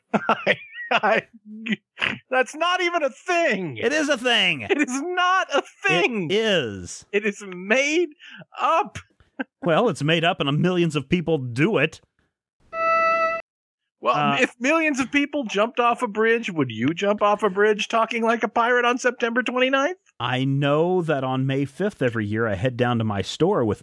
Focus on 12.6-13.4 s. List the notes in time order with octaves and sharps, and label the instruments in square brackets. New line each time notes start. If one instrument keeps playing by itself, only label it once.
[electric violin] E5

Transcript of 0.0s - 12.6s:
I, I, that's not even a thing. it is a thing. it is not a thing. It is. it is made up. Well, it's made up, and millions of people do it.